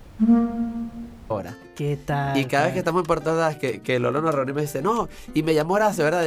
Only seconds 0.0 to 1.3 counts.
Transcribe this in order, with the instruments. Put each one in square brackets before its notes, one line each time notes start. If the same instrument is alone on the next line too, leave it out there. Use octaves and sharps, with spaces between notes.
[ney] A3
A#3